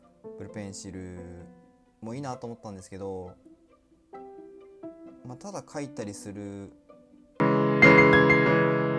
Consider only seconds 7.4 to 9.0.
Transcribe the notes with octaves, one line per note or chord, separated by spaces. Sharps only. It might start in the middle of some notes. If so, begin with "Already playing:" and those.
Already playing: C#3 E3 G#3
C#3 E3 G#3 C7
C7
G#6
C7
C#3 E3 G#3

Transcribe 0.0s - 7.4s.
Apple Pencil もいいなと思ったんですけど、まあ、ただ書いたりする、